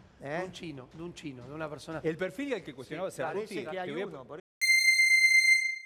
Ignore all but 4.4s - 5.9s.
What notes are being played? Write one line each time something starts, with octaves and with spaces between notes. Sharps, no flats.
C7